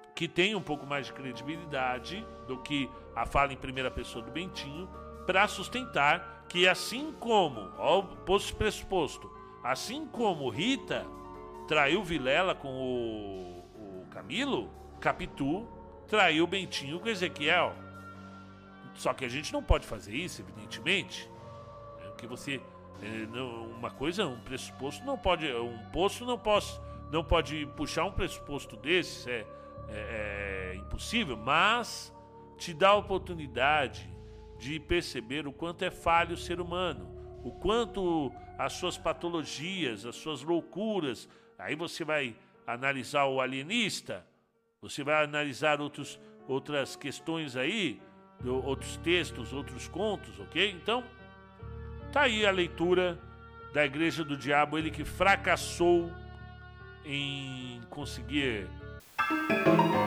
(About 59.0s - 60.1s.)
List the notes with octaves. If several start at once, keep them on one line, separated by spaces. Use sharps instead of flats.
D6 E6 G6 G#6 C7 E7
D#4
G3 A3 G#6 D7 D#7
E3 F3 G#3 E4 C5 C#5
A#5
G#1 C5